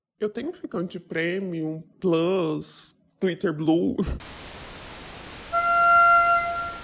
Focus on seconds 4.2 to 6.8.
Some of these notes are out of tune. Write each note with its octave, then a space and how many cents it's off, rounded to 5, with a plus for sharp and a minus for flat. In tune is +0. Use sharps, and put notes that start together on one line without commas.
F5 -25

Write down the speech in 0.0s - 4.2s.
Eu tenho ficante premium, plus, Twitter Blue,